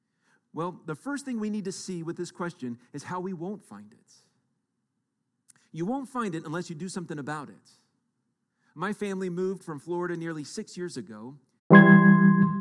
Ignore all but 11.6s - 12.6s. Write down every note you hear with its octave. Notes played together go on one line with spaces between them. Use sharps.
E3 G3 C6 G#6